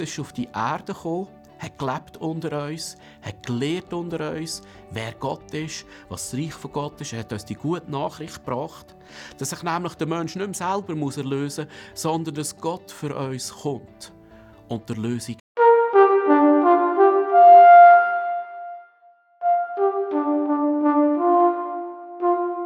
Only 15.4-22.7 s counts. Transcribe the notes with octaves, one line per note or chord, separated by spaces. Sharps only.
A#4
G4
D4
F4
G4
F5
F5
G4
D4
D4
D4
F4
F4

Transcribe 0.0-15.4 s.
ist auf die Erde gekommen, hat gelebt unter uns, hat gelehrt unter uns, wer Gott ist, was das Reich von Gott ist. Er hat uns die gute Nachricht gebracht, dass sich nämlich der Mensch nicht mehr selber muss erlösen muss, sondern dass Gott für uns kommt und der Lösung